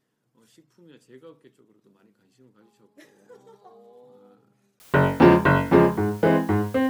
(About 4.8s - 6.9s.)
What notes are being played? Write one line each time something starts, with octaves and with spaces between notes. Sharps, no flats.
F#1
E2 C#3 F3 G#3
F#1
E2 C#3 F3 G#3
G#2
E3 G#3 C4
G#2
C4